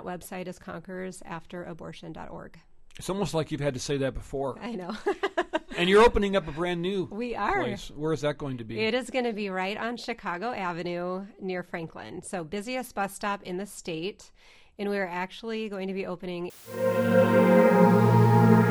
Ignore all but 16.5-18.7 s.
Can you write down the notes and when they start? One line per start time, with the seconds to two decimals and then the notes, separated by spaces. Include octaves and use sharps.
16.64 A2 F#3 A#3 A#4 C5
17.11 G#4 A#4
17.58 A#2 F3 A3 G#4 A#4
18.05 G#4 A#4